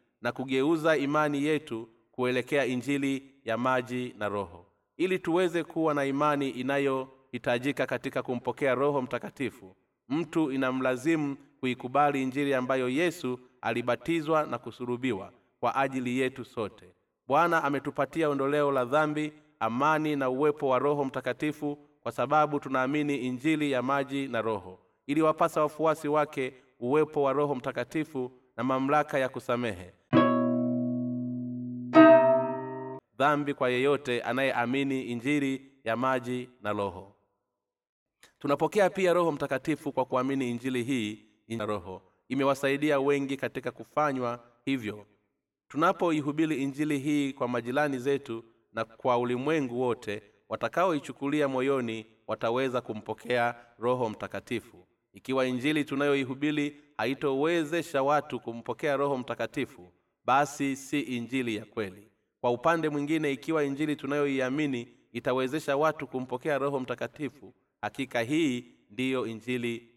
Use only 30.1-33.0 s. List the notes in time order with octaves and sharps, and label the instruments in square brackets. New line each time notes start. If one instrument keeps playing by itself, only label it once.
[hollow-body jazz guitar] B2 E4 C#5
[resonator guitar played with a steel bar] C3 D#4 E5